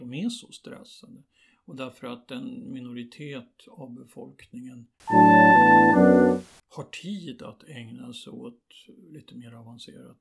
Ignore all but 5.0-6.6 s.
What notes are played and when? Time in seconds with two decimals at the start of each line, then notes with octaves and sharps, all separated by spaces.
5.11 A2 F#3 D4 A5
5.53 A2 E3 B3 D4
5.93 F#2 F#3 B3 D4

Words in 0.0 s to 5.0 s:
de är så stressade och därför att en minoritet av befolkningen